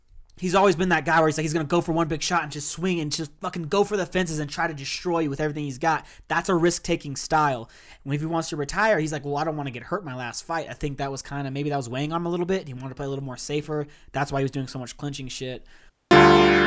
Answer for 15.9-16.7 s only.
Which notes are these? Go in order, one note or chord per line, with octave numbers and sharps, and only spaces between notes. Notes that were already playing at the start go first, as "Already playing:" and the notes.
D2 D3 G3 F4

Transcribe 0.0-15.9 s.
he's always been that guy where he's like he's gonna go for one big shot and just swing and just fucking go for the fences and try to destroy you with everything he's got. That's a risk taking style. And if he wants to retire, he's like, well, I don't want to get hurt my last fight. I think that was kind of maybe that was weighing on him a little bit. He wanted to play a little more safer. That's why he was doing so much clinching shit.